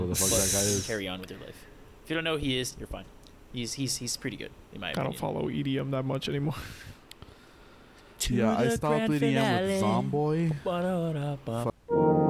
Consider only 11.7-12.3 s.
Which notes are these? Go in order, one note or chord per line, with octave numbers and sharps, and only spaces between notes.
F#1 F2 D#3 A#4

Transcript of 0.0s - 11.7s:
who the fuck but that guy is. Carry on with your life. If you don't know who he is, you're fine. He's he's he's pretty good in my I opinion. don't follow EDM that much anymore. To yeah, I the stopped grand EDM with finale. Zomboy. Ba-da-da-ba-ba.